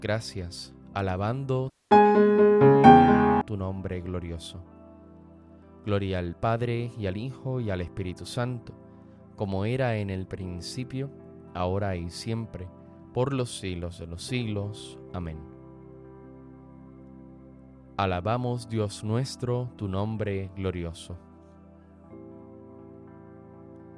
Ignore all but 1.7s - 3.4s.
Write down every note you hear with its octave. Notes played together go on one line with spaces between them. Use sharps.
G#3 G#5
G#3
G#3
C#3
E2 G5
G#3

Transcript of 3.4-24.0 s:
tu nombre glorioso. Gloria al Padre y al Hijo y al Espíritu Santo, como era en el principio, ahora y siempre, por los siglos de los siglos. Amén. Alabamos Dios nuestro, tu nombre glorioso.